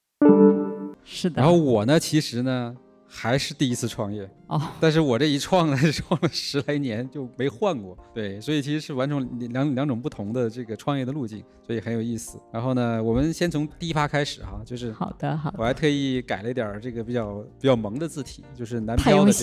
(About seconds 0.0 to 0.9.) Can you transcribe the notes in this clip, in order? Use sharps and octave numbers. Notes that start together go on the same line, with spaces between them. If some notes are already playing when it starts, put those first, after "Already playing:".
G3 D4 A4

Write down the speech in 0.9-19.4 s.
是的。然后我呢，其实呢还是第一次创业，哦，但是我这一创呢，创了十来年就没换过。对，所以其实是完全两两种不同的这个创业的路径，所以很有意思。然后呢，我们先从第一趴开始哈，就是好的好的，我还特意改了一点儿这个比较比较萌的字体，就是南太用漂的这个。